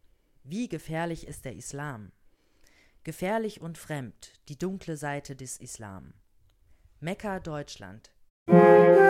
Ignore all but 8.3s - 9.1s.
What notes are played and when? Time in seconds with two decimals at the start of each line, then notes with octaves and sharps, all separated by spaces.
8.49 F3 G#4
8.94 G4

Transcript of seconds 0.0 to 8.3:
Wie gefährlich ist der Islam? Gefährlich und fremd, die dunkle Seite des Islam. Mekka Deutschland,